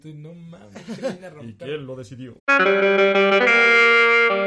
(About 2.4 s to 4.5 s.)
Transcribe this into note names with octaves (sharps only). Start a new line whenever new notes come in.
C#4
F#3
G3
G3
G3
G3
G3
B3
A#3
G3